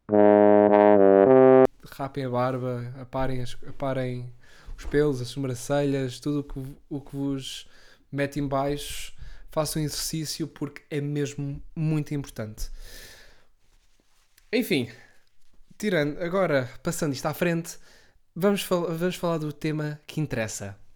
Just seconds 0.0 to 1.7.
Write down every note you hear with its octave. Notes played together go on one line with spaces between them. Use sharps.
G#2
G#2
G2
C3